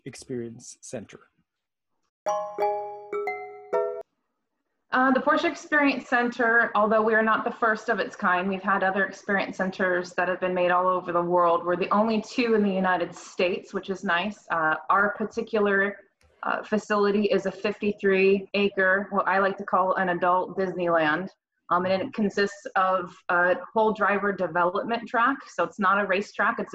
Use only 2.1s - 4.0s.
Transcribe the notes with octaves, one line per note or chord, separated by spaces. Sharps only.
D#5 G#5 C6 C#6
G#4 D#5 G#5
G#4 E6
F#5
G#4 B4 E5 A#5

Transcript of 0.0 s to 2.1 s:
Experience Center?